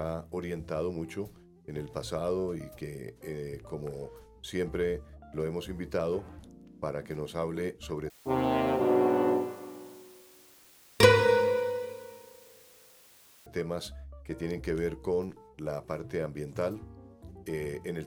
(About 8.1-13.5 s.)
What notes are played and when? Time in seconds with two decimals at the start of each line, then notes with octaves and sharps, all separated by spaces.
8.27 D#2 C3
8.78 G#2 B2 F#3 D4 F#4
11.00 A#4 B4